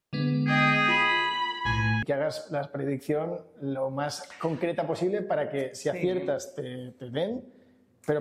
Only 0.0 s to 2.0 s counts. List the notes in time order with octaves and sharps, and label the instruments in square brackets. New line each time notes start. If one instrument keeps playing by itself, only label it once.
[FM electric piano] D3 G#3 B3
[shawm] G#4 [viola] D#5 G5
[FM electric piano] F4 [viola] B5
[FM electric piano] B1 A2 [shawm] G#5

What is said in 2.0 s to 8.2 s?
que hagas la predicción lo más concreta posible para que si aciertas te, te den pero